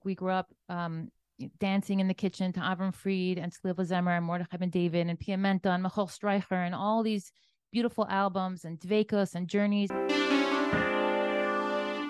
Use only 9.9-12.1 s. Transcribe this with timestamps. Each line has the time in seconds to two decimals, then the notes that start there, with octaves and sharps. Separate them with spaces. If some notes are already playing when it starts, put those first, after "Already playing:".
Already playing: G3 C4 E4
10.09 D4
10.30 C#4
10.51 D4
10.73 G#3 C4 F4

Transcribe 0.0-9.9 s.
We grew up um, dancing in the kitchen to Avram Fried and Tzlil Zemer and Mordechai Ben David and Piamenta and Michal Streicher and all these beautiful albums and Dveikos and Journeys.